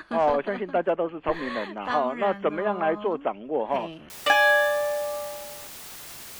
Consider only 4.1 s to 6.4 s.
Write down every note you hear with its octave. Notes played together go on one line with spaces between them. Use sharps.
D5 G#5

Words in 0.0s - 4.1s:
哦，相信大家都是聪明人呐， 哈，那怎么样来做掌握哈？